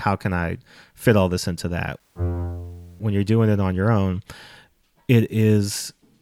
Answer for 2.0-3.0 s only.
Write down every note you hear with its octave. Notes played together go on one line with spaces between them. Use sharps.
F2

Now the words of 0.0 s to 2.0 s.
how can I fit all this into that?